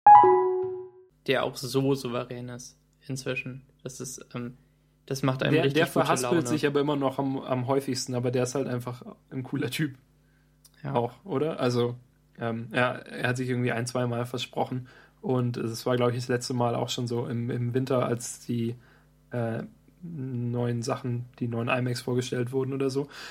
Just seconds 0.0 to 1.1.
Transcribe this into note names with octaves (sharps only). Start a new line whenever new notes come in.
G#5
B5
F#4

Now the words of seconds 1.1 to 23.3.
der auch so souverän ist inzwischen. Das ist, ähm, das macht einem Der, richtig der verhaspelt sich aber immer noch am, am häufigsten, aber der ist halt einfach ein cooler Typ ja. auch, oder? Also ähm, er, er hat sich irgendwie ein, zwei Mal versprochen Und es war, glaube ich, das letzte Mal auch schon so im, im Winter, als die äh, neuen Sachen, die neuen iMacs vorgestellt wurden oder so.